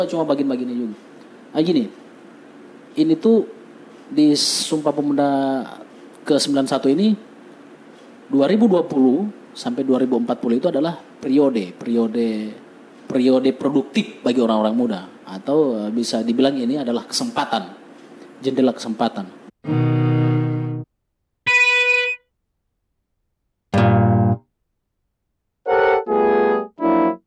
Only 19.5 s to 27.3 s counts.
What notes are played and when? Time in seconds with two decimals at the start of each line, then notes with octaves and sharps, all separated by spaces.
19.66 B2 D#3
21.47 B4 D#7
23.74 G2 A#2
25.66 G4 A4 A#4 C5 C#5 F#5
26.07 G3 A3 B3 F4 G#4
26.80 F3 F#3 A#3 D4 E4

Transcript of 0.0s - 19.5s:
juga cuma bagian-bagian juga. Ah gini. Ini tuh di Sumpah Pemuda ke-91 ini 2020 sampai 2040 itu adalah periode periode periode produktif bagi orang-orang muda. Atau eh, bisa dibilang ini adalah kesempatan jendela kesempatan